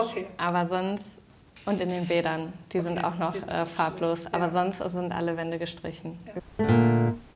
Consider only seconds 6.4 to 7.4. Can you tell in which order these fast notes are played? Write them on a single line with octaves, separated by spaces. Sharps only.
A3 D3 A#2